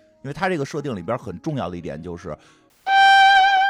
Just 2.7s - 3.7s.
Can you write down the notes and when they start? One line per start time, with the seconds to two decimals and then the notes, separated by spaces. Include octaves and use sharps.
2.91 G5